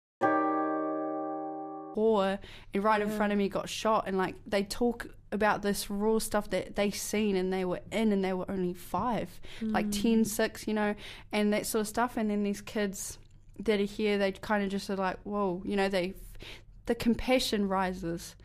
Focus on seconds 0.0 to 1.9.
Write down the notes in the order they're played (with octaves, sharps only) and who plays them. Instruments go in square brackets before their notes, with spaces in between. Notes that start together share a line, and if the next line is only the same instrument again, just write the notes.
[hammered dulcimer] D#3 G4 C#5 D5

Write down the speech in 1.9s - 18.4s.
war and right in front of me got shot and like they talk about this raw stuff that they seen and they were in and they were only five, like mm. 10, 6, you know, and that sort of stuff. And then these kids that are here, they kind of just are like, whoa, you know, they the compassion rises.